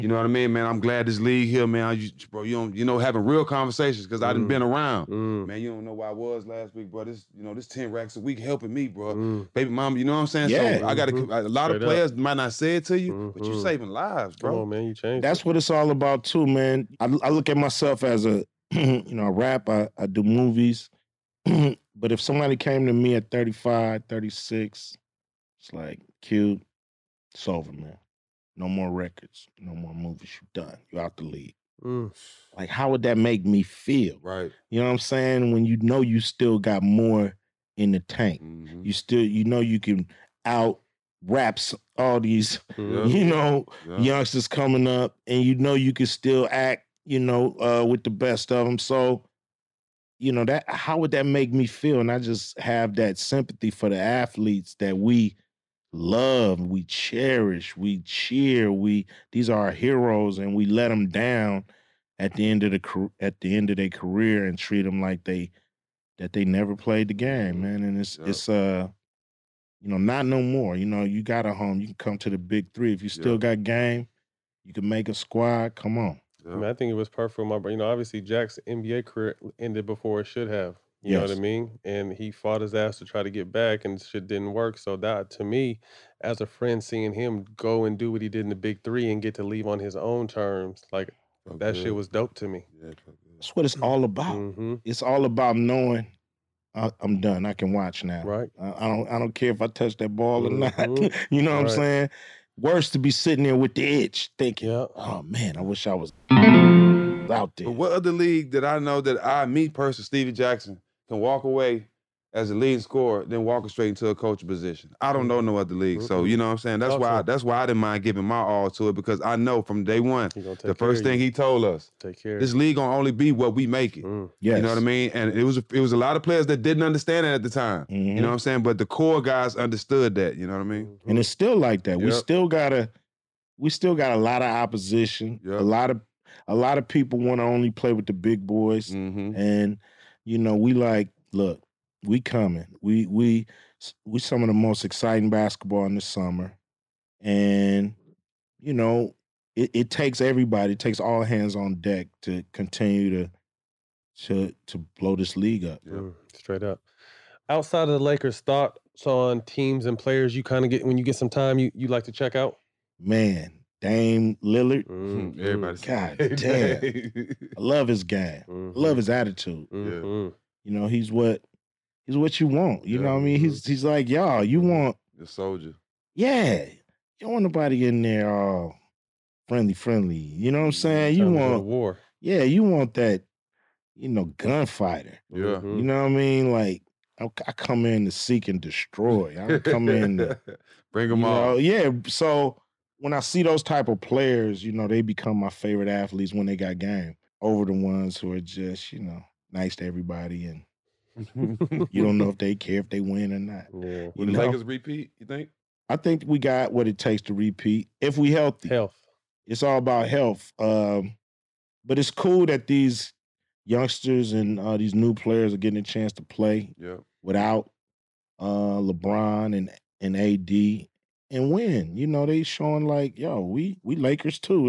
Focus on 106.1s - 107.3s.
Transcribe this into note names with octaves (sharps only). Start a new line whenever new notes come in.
C3
G#2
A3
B2
F3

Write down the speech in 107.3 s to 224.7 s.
out there." But what other league that I know that I, me personally, Stevie Jackson, can walk away as a leading scorer, then walking straight into a coaching position? I don't know no other league. So you know what I'm saying? That's why Awesome. that's why I didn't mind giving my all to it because I know from day one, the first thing he told us, Take care. this league gonna only be what we make it. Mm. Yes. You know what I mean? And it was it was a lot of players that didn't understand it at the time. Mm-hmm. You know what I'm saying? But the core guys understood that. You know what I mean? and it's still like that. We still gotta, we still got a lot of opposition. A lot of, a lot of people want to only play with the big boys, Mm-hmm. and you know we like, look, we coming. We we we some of the most exciting basketball in the summer, and you know it, it takes everybody. It takes all hands on deck to continue to to to blow this league up. Mm, straight up. Outside of the Lakers, thoughts on teams and players you kind of get when you get some time you, you like to check out? Man, Dame Lillard. Mm, Everybody's God damn. I love his game. I love his attitude. Mhm. You know, he's what he's what you want. You know what I mean? Mm-hmm. He's he's like, y'all, you want The soldier. yeah. You don't want nobody in there all friendly, friendly. You know what I'm saying? You Trying to go to want war. Yeah, you want that, you know, gunfighter. Yeah. You know what I mean? Like I, I come in to seek and destroy. I don't come in to Bring them all. know, yeah. So when I see those type of players, you know, they become my favorite athletes when they got game over the ones who are just, you know, nice to everybody and you don't know if they care if they win or not. Yeah. You Will the know? Lakers repeat, you think? I think we got what it takes to repeat if we healthy. Health. It's all about health. Um, but it's cool that these youngsters and uh, these new players are getting a chance to play Yeah. without uh, LeBron and and AD and win. You know, they showing like, yo, we we Lakers too.